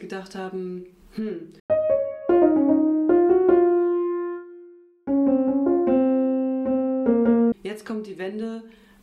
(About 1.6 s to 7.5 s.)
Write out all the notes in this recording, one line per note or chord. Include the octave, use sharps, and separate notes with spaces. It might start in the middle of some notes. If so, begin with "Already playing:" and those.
D#5
C#5
F4
D#4
C#4
D#4
F4
F#4
F4
C#4
C4
C#4
F4
C4
C4
A#3
A#3